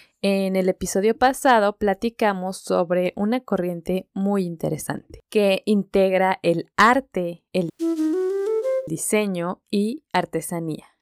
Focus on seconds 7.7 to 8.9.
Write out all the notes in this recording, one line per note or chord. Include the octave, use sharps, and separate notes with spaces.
E4
D#4
F#4
G4
A4
C5